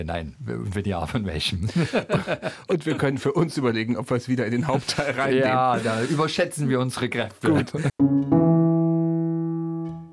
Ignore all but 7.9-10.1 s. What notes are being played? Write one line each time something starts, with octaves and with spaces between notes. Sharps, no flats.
C#3
E3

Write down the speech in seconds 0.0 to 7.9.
Nein. Und wenn ja, von welchem? Und wir können für uns überlegen, ob wir es wieder in den Hauptteil reinnehmen. ja, da überschätzen wir unsere Kräfte. Gut.